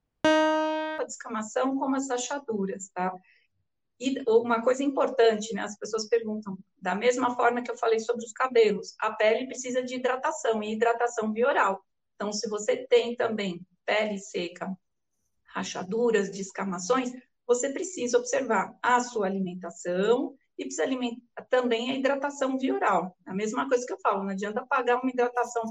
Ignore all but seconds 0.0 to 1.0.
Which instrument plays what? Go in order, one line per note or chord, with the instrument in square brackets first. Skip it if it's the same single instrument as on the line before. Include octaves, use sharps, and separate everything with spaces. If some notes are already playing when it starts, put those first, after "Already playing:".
[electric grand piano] D#4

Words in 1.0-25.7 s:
a descamação como as rachaduras, tá? E uma coisa importante, né? As pessoas perguntam, da mesma forma que eu falei sobre os cabelos, a pele precisa de hidratação e hidratação bioral. Então, se você tem também pele seca, rachaduras, descamações, você precisa observar a sua alimentação e precisa alimentar também a hidratação vioral. A mesma coisa que eu falo, não adianta pagar uma hidratação